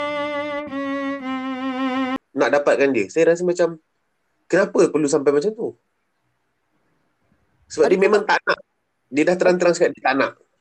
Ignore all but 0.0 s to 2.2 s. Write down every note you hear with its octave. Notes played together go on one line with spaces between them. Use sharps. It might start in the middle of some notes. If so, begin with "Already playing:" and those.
Already playing: D4
C#4
C4